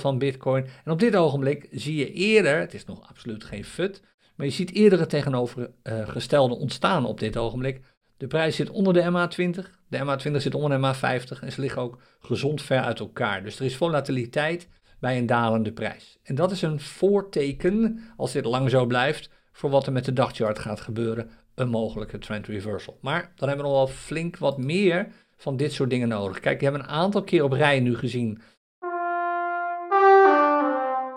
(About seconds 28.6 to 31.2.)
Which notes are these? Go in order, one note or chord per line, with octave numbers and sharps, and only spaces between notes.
F4
G4
D4
C4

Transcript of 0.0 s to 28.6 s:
van Bitcoin. En op dit ogenblik zie je eerder, het is nog absoluut geen FUD, maar je ziet eerder het tegenovergestelde ontstaan op dit ogenblik. De prijs zit onder de MA20, de MA20 zit onder de MA50 en ze liggen ook gezond ver uit elkaar. Dus er is volatiliteit bij een dalende prijs. En dat is een voorteken, als dit lang zo blijft, voor wat er met de dagchart gaat gebeuren, een mogelijke trend reversal. Maar dan hebben we nog wel flink wat meer van dit soort dingen nodig. Kijk, we hebben een aantal keer op rij nu gezien